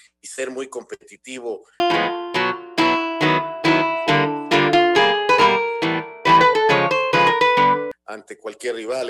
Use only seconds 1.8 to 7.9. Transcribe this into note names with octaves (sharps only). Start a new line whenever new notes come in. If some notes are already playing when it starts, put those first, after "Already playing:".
Already playing: F4
A2 F3 G#3 B3
B2 F#3 B3
B2 F#3 B3 E4
D#3 F#3 B3
D#3 F#3 B3 E4
D3 G3 A#3
D3 G3 A#3 F4
F4
B2 G3 A#3 G#4
B4
B2 G3 A#3 A#4
A2 E3 G3 B3
A2 E3 G3 B3 B4
B4
A4
C#3 F3 G#3 C#5
C5
C#3 F3 G#3 B4
A#4
B4
D3 G3 B3